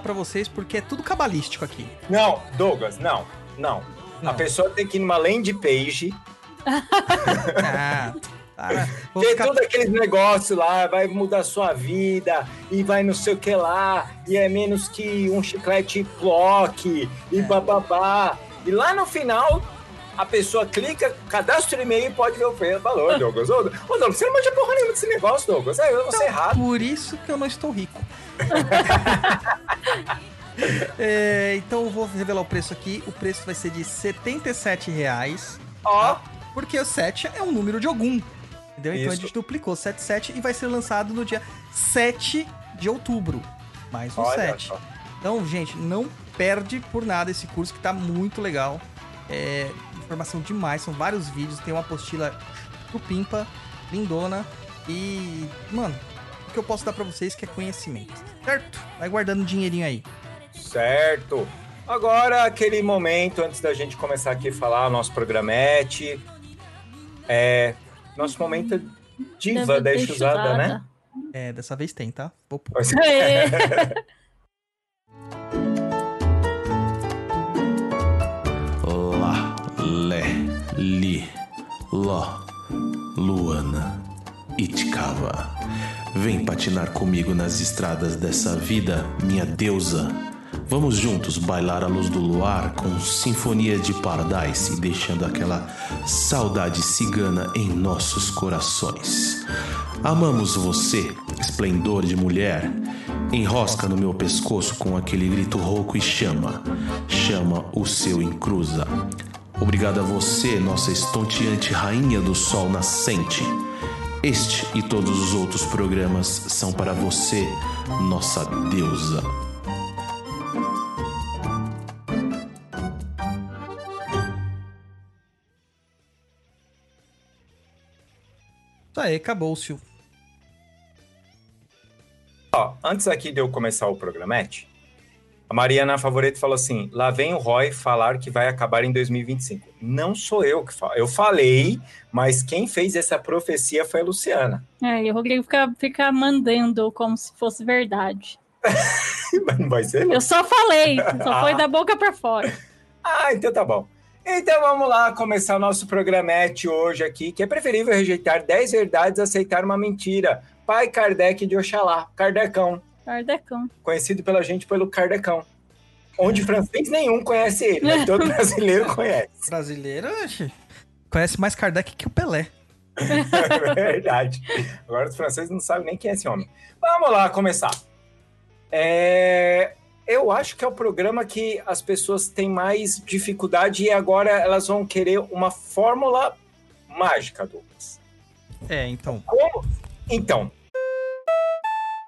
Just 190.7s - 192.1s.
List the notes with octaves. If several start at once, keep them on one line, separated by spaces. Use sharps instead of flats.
C5
E5
A5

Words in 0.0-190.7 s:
pra vocês, porque é tudo cabalístico aqui. Não, Douglas, não. Não. Não. A pessoa tem que ir numa landing page, Ah, para. Vou ter ficar... tudo aqueles negócios lá, vai mudar sua vida, e vai não sei o que lá, e é menos que um chiclete block, e É. bababá. E lá no final, a pessoa clica, cadastra o e-mail e pode ver o preço. Valor, Douglas. Ô, Douglas, você não manja porra nenhuma desse negócio, Douglas. É, eu vou ser errado. Por isso que eu não estou rico. É, então eu vou revelar o preço aqui. O preço vai ser de 77 reais. Ó, Porque o 7 é um número de algum. Entendeu? Então a Isso. gente duplicou 77 e vai ser lançado no dia 7 de outubro. Mais um olha 7. só. Então, gente, não perde por nada esse curso que tá muito legal. É informação demais, são vários vídeos, tem uma apostila supimpa, lindona e, mano, o que eu posso dar pra vocês que é conhecimento, certo? Vai guardando dinheirinho aí. Certo. Agora, aquele momento antes da gente começar aqui a falar o nosso programete. É. Nosso momento diva da Exusada, né? É, dessa vez tem, tá? Vou pôr. Li, Ló, Luana, Itkava. Vem patinar comigo nas estradas dessa vida, minha deusa. Vamos juntos bailar à luz do luar com sinfonia de Paradise, deixando aquela saudade cigana em nossos corações. Amamos você, esplendor de mulher. Enrosca no meu pescoço com aquele grito rouco e chama. Chama o seu encruza. Obrigado a você, nossa estonteante rainha do sol nascente. Este e todos os outros programas são para você, nossa deusa. Isso aí, acabou-se. Ó, antes aqui de eu começar o programete, a Mariana Favorito falou assim: lá vem o Roy falar que vai acabar em 2025. Não sou eu que falo. Eu falei, mas quem fez essa profecia foi a Luciana. É, e o Rodrigo fica, fica mandando como se fosse verdade. Mas não vai ser, não. Eu só falei, só foi Ah. da boca pra fora. Ah, então tá bom. Então vamos lá começar o nosso programete hoje aqui, que é preferível rejeitar 10 verdades aceitar uma mentira. Pai Kardec de Oxalá, Kardecão, Kardecão. conhecido pela gente pelo Kardecão. onde francês nenhum conhece ele, mas todo brasileiro conhece. Brasileiro oxe, conhece mais Kardec que o Pelé. É verdade. Agora os franceses não sabem nem quem é esse homem. Vamos lá começar. É, Eu acho que é o programa que as pessoas têm mais dificuldade e agora elas vão querer uma fórmula mágica, Douglas. É, então. Como? Então,